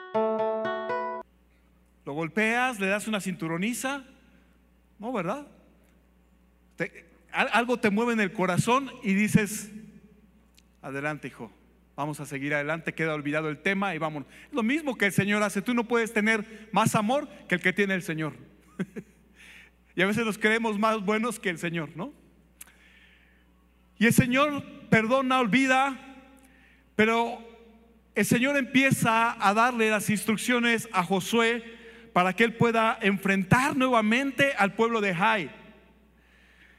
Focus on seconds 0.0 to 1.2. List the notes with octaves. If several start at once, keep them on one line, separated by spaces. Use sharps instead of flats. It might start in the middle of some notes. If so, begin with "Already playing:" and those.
Already playing: F#4
A3
A3
F#4
B4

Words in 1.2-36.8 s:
¿Lo golpeas? ¿Le das una cinturoniza? No, ¿verdad? algo te mueve en el corazón y dices, adelante hijo, vamos a seguir adelante, queda olvidado el tema y vamos. Es lo mismo que el Señor hace, tú no puedes tener más amor que el que tiene el Señor. y a veces nos creemos más buenos que el Señor, ¿no? Y el Señor perdona, olvida, pero el Señor empieza a darle las instrucciones a Josué para que él pueda enfrentar nuevamente al pueblo de Jai